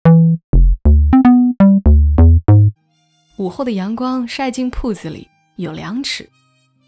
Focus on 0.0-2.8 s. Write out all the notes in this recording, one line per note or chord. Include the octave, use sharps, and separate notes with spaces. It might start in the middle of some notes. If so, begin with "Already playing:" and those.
E3
F1
D2
C4
B3
G3
D2
E2
G#2